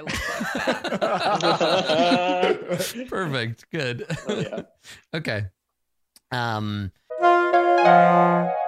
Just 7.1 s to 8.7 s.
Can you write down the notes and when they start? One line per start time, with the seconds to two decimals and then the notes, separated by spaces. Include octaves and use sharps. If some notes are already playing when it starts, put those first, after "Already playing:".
Already playing: B4 D#5
7.21 F4
7.53 F4 C#5 F5
7.78 G#5
7.85 F3 D#5 F#5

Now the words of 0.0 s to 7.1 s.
look like that. Perfect. Good. Oh, yeah. okay. Um,